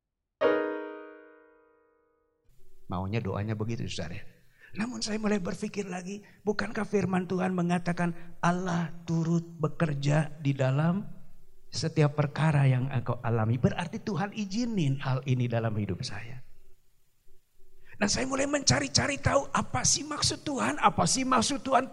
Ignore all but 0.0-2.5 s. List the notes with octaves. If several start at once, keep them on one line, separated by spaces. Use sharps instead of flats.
D#4 G#4 A#4 B4 C#5 D#5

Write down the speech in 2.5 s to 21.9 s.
Maunya doanya begitu saudara. Namun saya mulai berpikir lagi, bukankah firman Tuhan mengatakan Allah turut bekerja di dalam setiap perkara yang engkau alami. Berarti Tuhan izinin hal ini dalam hidup saya. Nah saya mulai mencari-cari tahu apa sih maksud Tuhan, apa sih maksud Tuhan.